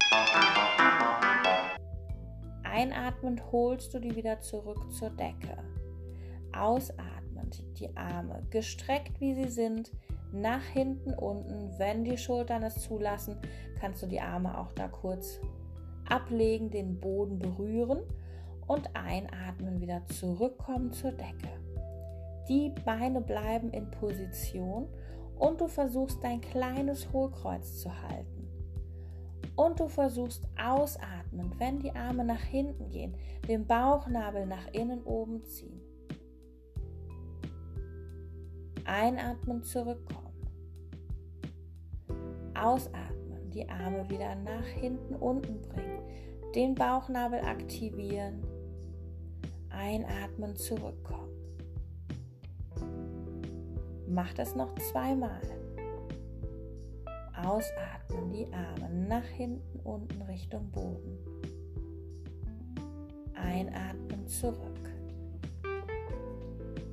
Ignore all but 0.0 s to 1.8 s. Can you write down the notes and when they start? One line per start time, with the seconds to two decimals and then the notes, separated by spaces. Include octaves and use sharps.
0.01 G#5
0.12 A2 A5
0.27 A5
0.34 E3 G3
0.42 G5
0.55 G#2 F5
0.78 E3 A3 C4
1.00 A#2
1.22 G3 B3
1.44 F#2 E5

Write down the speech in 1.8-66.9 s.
Einatmend holst du die wieder zurück zur Decke. Ausatmend die Arme gestreckt wie sie sind, nach hinten unten. Wenn die Schultern es zulassen, kannst du die Arme auch da kurz ablegen, den Boden berühren und einatmen, wieder zurückkommen zur Decke. Die Beine bleiben in Position und du versuchst dein kleines Hohlkreuz zu halten und du versuchst ausatmen, wenn die Arme nach hinten gehen, den Bauchnabel nach innen oben ziehen. Einatmen, zurückkommen. Ausatmen, die Arme wieder nach hinten unten bringen, den Bauchnabel aktivieren. Einatmen, zurückkommen. Mach das noch zweimal. Ausatmen, die Arme nach hinten, unten Richtung Boden. Einatmen zurück.